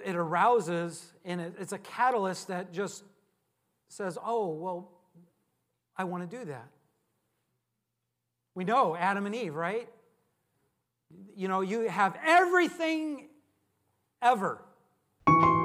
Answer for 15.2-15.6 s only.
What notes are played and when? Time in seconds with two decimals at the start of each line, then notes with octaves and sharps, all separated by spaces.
15.27 E3 C#6
15.43 C6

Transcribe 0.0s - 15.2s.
it arouses, and it, it's a catalyst that just says, oh, well, I want to do that. We know Adam and Eve, right? You know, you have everything ever,